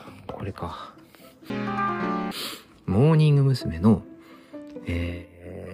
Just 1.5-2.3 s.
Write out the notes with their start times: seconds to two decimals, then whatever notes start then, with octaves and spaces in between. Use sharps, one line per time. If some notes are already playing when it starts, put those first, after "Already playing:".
Already playing: B2 G#3 C#4
1.67 G4
1.77 G4
1.88 F4
2.00 F#3 A3 D4